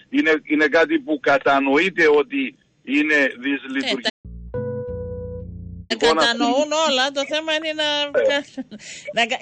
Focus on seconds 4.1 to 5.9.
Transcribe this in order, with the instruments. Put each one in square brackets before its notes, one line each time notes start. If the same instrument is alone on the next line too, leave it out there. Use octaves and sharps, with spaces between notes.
[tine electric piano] A#1
[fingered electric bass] G#2 C3 A3 [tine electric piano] B4
[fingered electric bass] A#1 F2 G#2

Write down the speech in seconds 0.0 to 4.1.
Είναι, είναι κάτι που κατανοείται ότι είναι δυσλειτουργικό.